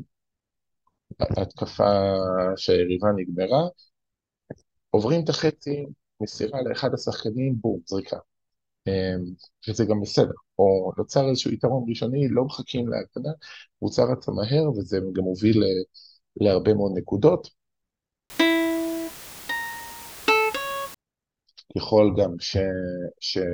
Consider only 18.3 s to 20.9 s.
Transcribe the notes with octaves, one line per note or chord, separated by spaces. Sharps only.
E4
A#5
A4
C#5